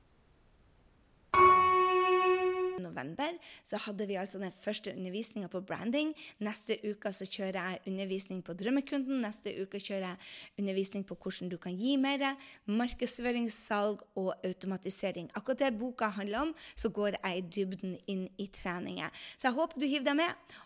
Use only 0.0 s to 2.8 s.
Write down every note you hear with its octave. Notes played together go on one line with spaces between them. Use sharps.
F#4 C#6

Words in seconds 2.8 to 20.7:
november, så hadde vi altså den første undervisninga på branding. Neste uke så kjører jeg undervisning på Drømmekunden. Neste uke kjører jeg undervisning på hvordan du kan gi mer. Markedsføring, salg og automatisering. Akkurat det boka handler om, så går jeg i dybden inn i treninger. Så jeg håper du hiver deg med.